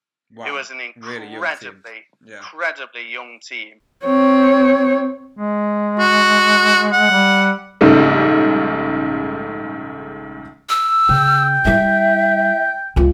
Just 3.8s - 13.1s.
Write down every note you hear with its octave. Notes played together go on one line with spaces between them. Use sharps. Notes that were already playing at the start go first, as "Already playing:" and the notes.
C4 C#5
G#3
F#4
F#5
G3
A#1 G#2 C#3 G3 A3
E6
C#3 G5
G3 E4 E5
C#2 F4